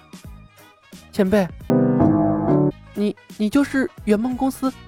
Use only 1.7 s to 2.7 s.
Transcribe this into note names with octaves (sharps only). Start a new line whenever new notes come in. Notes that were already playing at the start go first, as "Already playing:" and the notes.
Already playing: C3 D#3 G3 B3
A1 G#2 D#3
D3 F#3